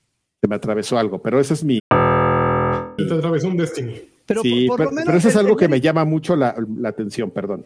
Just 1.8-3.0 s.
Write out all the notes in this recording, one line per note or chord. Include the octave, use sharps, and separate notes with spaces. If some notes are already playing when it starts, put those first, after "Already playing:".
E1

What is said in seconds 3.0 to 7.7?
Se te atravesó un Destiny. Pero sí, por, por pero, lo menos. pero eso es algo el que me llama mucho la, la atención, perdón.